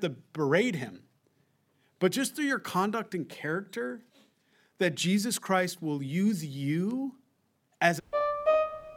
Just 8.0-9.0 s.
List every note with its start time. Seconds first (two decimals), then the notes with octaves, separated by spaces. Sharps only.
8.13 D5
8.46 D#5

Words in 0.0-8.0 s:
to berate him, but just through your conduct and character, that Jesus Christ will use you as